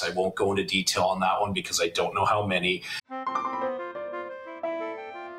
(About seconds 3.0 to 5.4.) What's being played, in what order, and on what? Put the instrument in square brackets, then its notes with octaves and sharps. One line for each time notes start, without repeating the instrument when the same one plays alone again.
[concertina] C4
[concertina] C4 [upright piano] C6
[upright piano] D6
[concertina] C4 [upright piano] C6
[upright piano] B5
[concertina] B3 [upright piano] C5
[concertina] F4
[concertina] F4 [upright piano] D5
[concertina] F4
C5
E4
[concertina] E4 [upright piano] E5
[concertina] A4
G5
F4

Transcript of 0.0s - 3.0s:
I won't go into detail on that one because I don't know how many,